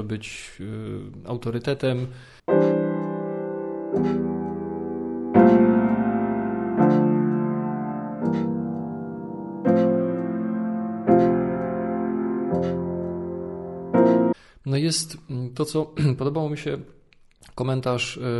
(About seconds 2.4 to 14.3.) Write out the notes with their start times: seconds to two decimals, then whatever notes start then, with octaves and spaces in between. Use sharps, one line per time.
2.48 E3 G3 D4 G4 C5
3.92 E2 E3 G3
5.34 C2 A#2 A3 C4 F4
6.77 D3 F3 A3
8.21 G2 E3 A#3
9.65 A2 F3 C4
11.07 D2 C3 F3 C4 F4
12.51 F2 C3 F3
13.93 A#2 F3 C4 E4 A#4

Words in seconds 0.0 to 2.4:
być y, autorytetem.